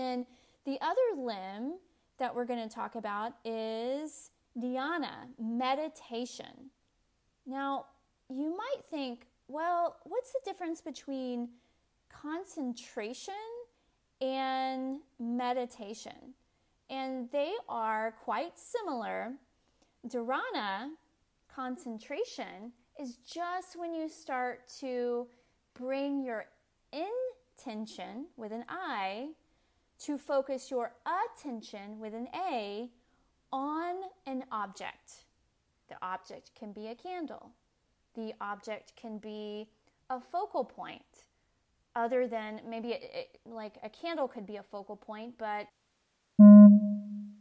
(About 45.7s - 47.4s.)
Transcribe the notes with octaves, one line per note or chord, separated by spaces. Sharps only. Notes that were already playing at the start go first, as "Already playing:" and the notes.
G#3